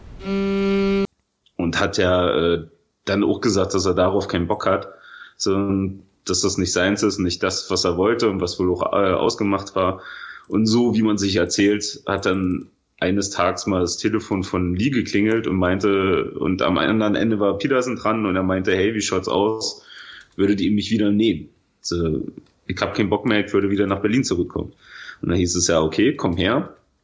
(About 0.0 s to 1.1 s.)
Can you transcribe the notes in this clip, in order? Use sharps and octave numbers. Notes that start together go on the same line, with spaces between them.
G3